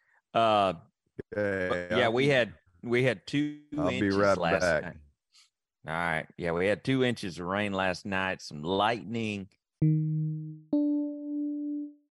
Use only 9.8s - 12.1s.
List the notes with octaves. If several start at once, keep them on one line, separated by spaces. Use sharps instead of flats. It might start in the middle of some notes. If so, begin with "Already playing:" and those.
D#3
D4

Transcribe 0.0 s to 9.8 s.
Uh, Okay, yeah, I'm- we had we had 2 I'll be right last back. night. All right. Yeah, we had two inches of rain last night. Some lightning.